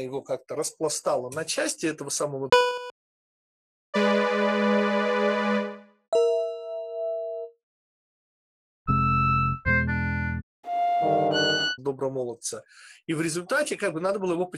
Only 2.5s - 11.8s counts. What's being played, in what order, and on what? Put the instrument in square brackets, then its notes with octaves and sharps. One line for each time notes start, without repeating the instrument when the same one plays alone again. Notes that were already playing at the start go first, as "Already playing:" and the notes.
[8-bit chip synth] B4
[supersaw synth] G#3 B4 D5
[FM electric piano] A#4 E5
[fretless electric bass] F1 C3 G#3 [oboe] E6
[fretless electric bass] E2 B2 G#3 [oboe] C5
[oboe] D4
[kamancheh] F5
[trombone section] G2 D3 D#3
[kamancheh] F#6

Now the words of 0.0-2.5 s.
его как-то распластало на части этого самого